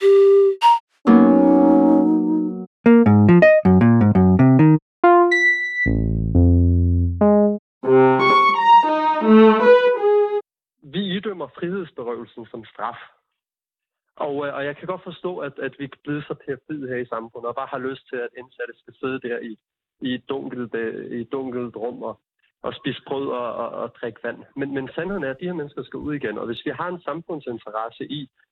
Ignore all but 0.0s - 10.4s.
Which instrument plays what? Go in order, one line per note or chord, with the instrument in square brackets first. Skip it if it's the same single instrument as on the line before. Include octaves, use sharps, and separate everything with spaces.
[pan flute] G4
A#5
[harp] F#3 A#3 B3 [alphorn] C#4 [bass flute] D#4
[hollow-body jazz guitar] A#3
G#2
F3
D#5
F#2
A#2
G#2
F#2
C3
D#3
[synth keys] F4
B6
A1
F2
G#3
[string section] C3
C#6
A#5
D#4
A3
B4
G#4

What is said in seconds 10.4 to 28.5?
vi idømmer frihedsberøvelsen som straf. Og, øh, og jeg kan godt forstå, at, at vi er blevet så perfide her i samfundet, og bare har lyst til, at indsatte skal sidde der i, i et dunkelt, øh, i et dunkelt rum og, og spise brød og, og, og drikke vand. Men, men sandheden er, at de her mennesker skal ud igen. Og hvis vi har en samfundsinteresse i